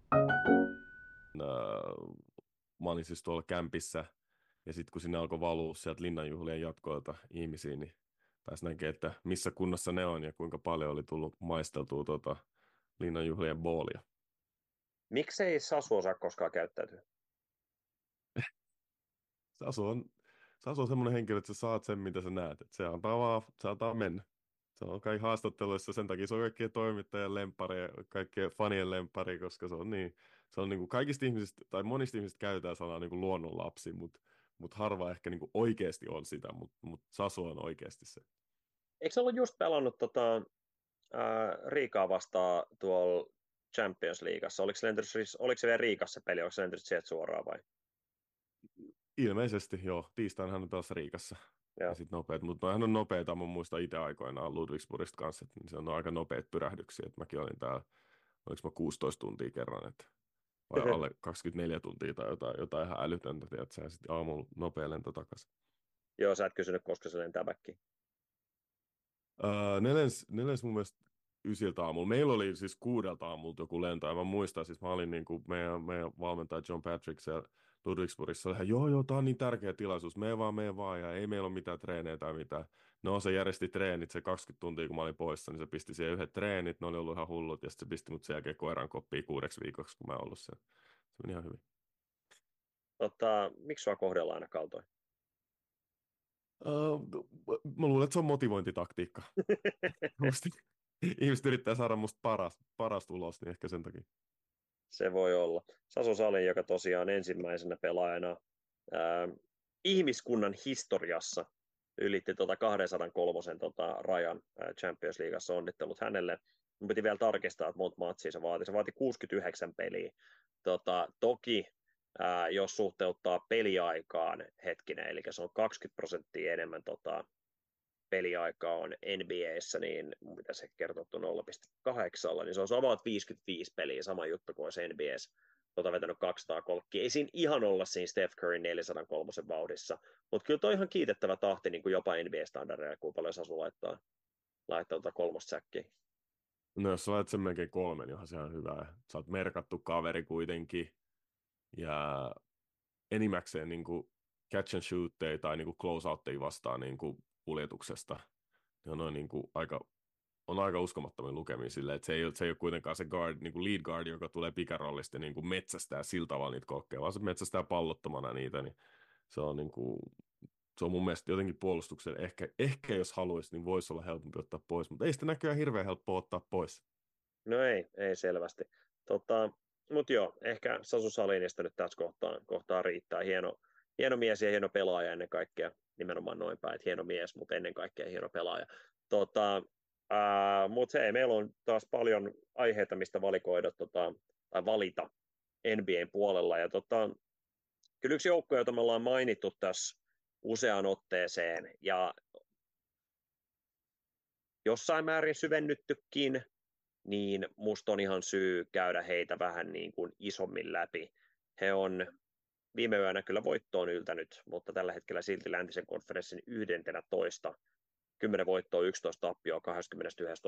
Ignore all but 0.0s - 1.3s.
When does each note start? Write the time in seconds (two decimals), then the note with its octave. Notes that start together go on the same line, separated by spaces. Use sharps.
0.12 C#3 D#5 D#6
0.28 F#5 F#6
0.45 F#3 A#3 C#4 F#5 F#6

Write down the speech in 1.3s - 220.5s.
uh, mä olin siis tuolla kämpissä ja sitten kun sinne alkoi valua sieltä linnanjuhlien jatkoilta ihmisiin, niin pääsi näkemään, että missä kunnossa ne on ja kuinka paljon oli tullut maisteltua tuota linnanjuhlien boolia. Miksei Sasu osaa koskaan käyttäytyä? Sasu on, Sasu on semmoinen henkilö, että sä saat sen, mitä sä näet. Että se antaa vaan, se antaa mennä. Se on kai haastatteluissa, sen takia se on kaikkien toimittajien lempari ja kaikkien fanien lempari, koska se on niin, se on niin kuin kaikista ihmisistä, tai monista ihmisistä käytetään sanaa niin kuin luonnonlapsi, mutta mut harva ehkä niin kuin oikeasti on sitä, mutta mut Sasu on oikeasti se. Eikö se ollut just pelannut tota, ää, Riikaa vastaan tuolla Champions Leagueassa? Oliko se, lentänyt, oliko se vielä Riikassa peli, onko se lentänyt sieltä suoraan vai? Ilmeisesti joo, tiistaina hän on taas Riikassa. Joo. Ja sitten nopeat, mutta hän on nopeita, mä muistan itse aikoinaan Ludwigsburgista kanssa, että se on aika nopeat pyrähdyksiä, että mäkin olin täällä, oliko mä 16 tuntia kerran, että vai alle 24 tuntia tai jotain, jotain ihan älytöntä, että sä sitten aamulla nopea lento takaisin. Joo, sä et kysynyt, koska se lentää backiin. Uh, nelens, nelens mun mielestä ysiltä aamulla. Meillä oli siis kuudelta aamulta joku lento, ja mä muistan, siis mä olin niin kuin meidän, meidän valmentaja John Patrick siellä Ludwigsburgissa, oli, joo, joo, tää on niin tärkeä tilaisuus, me vaan, me vaan, ja ei meillä ole mitään treenejä tai mitään. No, se järjesti treenit, se 20 tuntia, kun mä olin poissa, niin se pisti siihen yhdet treenit, ne oli ollut ihan hullut, ja sitten se pisti mut sen jälkeen koiran koppiin kuudeksi viikoksi, kun mä ollut siellä. Se meni ihan hyvin. Tota, miksi sua kohdellaan aina kaltoin? Uh, mä luulen, että se on motivointitaktiikka. Ihmiset yrittää saada musta paras, parasta ulos, niin ehkä sen takia. Se voi olla. Saso Salin, joka tosiaan ensimmäisenä pelaajana ää, ihmiskunnan historiassa ylitti tuota 203 tota rajan ää, Champions Leagueassa. Onnittelut hänelle. Mun piti vielä tarkistaa, että monta matsia se vaati. Se vaati 69 peliä. Tota, toki ää, jos suhteuttaa peliaikaan hetkinen, eli se on 20 prosenttia enemmän tota, peliaikaa on NBAssä, niin mitä se kertoo 0,8, niin se on about 55 peliä, sama juttu kuin olisi NBAssä tota vetänyt 200 kolkkia. Ei siinä ihan olla siinä Steph Curry 403 vauhdissa, mutta kyllä toi ihan kiitettävä tahti niin kuin jopa NBA-standardeja, kuinka paljon Sasu laittaa, laittaa tuota kolmosta säkkiä. No jos laitat sen melkein kolmen, niin se on hyvä. Sä oot merkattu kaveri kuitenkin, ja enimmäkseen niin kuin catch and shoot tai niin kuin close outteja vastaan niin kuin kuljetuksesta. Ne on noin niin kuin aika, on aika uskomattomia lukemia silleen, että se ei, se ei ole kuitenkaan se guard, niin kuin lead guard, joka tulee pikarollista niin kuin metsästää sillä tavalla niitä kokkeja, vaan se metsästää pallottomana niitä, niin se on niin kuin, se on mun mielestä jotenkin puolustuksen, ehkä, ehkä jos haluaisi, niin voisi olla helpompi ottaa pois, mutta ei sitä näköjään hirveän helppo ottaa pois. No ei, ei selvästi. Tota, mutta joo, ehkä Sasu Salinista nyt tässä kohtaa, kohtaa riittää. Hieno, hieno mies ja hieno pelaaja ennen kaikkea nimenomaan noin päin, että hieno mies, mutta ennen kaikkea hieno pelaaja. Tota, mutta hei, meillä on taas paljon aiheita, mistä valikoida tota, tai valita NBAn puolella. Ja tota, kyllä yksi joukko, jota me ollaan mainittu tässä useaan otteeseen ja jossain määrin syvennyttykin, niin musta on ihan syy käydä heitä vähän niin kuin isommin läpi. He on viime yönä kyllä voittoon yltänyt, mutta tällä hetkellä silti läntisen konferenssin 11 10 voittoa, 11 tappioa 21